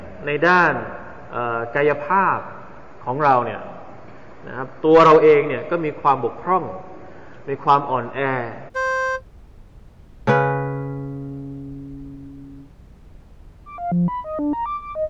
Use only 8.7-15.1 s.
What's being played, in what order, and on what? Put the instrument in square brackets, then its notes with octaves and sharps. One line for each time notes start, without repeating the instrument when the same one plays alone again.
[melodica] C5
[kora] C#3 C#4 B4
[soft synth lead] D6
F5
F3
B5
D#5
D4
A#5
D6
D6
D#5